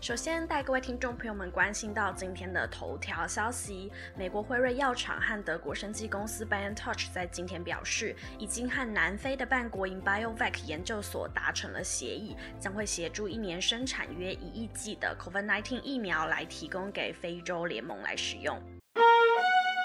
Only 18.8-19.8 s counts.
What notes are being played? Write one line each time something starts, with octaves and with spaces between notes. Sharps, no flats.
A#4
F#5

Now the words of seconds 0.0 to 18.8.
首先带各位听众朋友们关心到今天的头条消息：美国辉瑞药厂和德国生技公司 BioNTech 在今天表示，已经和南非的半国营 BioVac 研究所达成了协议，将会协助一年生产约一亿剂的 COVID-19 疫苗来提供给非洲联盟来使用。